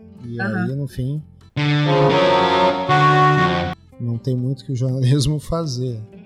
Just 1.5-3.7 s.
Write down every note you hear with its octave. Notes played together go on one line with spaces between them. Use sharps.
D3
C#3 F3
F3 F#3 C#4 A#4
D3 F#4
F2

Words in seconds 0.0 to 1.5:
E uhum. aí, no fim,